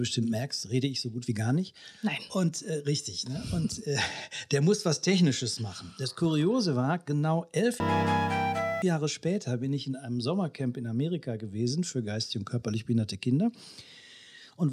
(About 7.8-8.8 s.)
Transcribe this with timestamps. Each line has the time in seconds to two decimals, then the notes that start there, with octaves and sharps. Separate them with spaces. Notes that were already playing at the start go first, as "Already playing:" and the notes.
Already playing: G2 E3 A#3 E4 A#4
7.89 G#5
8.06 G#5
8.30 G5
8.55 E5